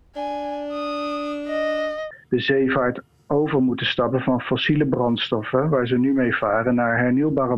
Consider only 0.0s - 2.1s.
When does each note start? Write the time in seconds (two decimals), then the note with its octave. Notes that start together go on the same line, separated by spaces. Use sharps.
0.16 D4 G#5
0.72 D#6
1.48 D#5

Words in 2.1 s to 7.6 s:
de zeevaart over moeten stappen van fossiele brandstoffen, waar ze nu mee varen, naar hernieuwbare